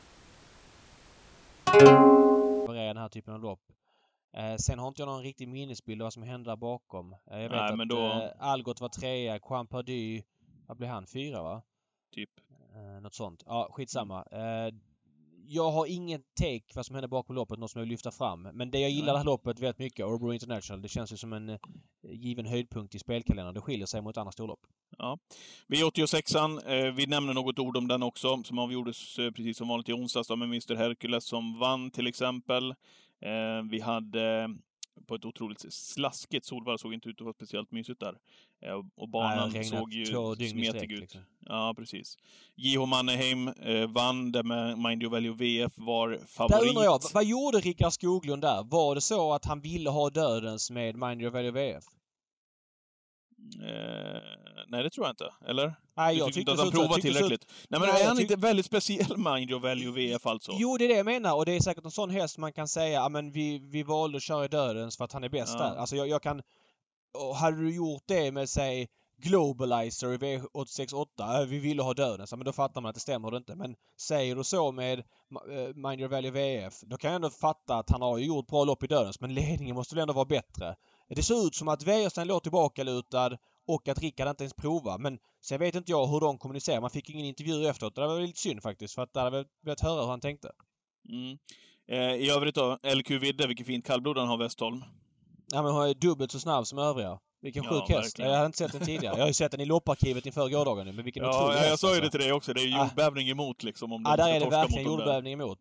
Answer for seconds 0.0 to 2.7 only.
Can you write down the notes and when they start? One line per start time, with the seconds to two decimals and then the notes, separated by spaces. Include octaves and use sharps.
1.67 F#4
1.73 G#3
1.79 C#3
1.86 C4